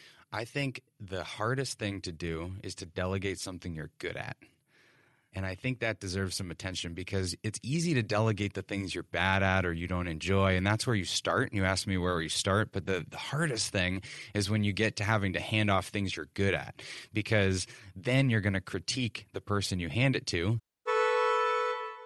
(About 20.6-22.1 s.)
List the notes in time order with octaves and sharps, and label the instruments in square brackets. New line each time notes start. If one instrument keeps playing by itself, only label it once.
[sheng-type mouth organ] A4 B4 A5 C#6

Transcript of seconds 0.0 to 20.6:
I think the hardest thing to do is to delegate something you're good at. And I think that deserves some attention because it's easy to delegate the things you're bad at or you don't enjoy. And that's where you start. And you ask me where you start. But the, the hardest thing is when you get to having to hand off things you're good at because then you're going to critique the person you hand it to.